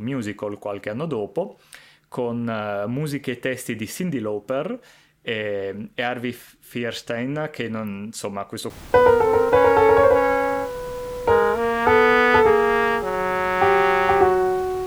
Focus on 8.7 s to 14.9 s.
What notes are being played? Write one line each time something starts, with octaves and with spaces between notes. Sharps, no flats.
B3 B4
A#4
C4 A4
A#4
C#4 B4
A#4
A4
A#4
C#5
C5
C#4 B4
G#3 A#4
A#3
B3 A4
A4
A#3 G#4
F#3
G4
G4
F#4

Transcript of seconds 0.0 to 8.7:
musical qualche anno dopo con uh, musiche e testi di Cindy Lauper e, e Harvey Fierstein che non, insomma questo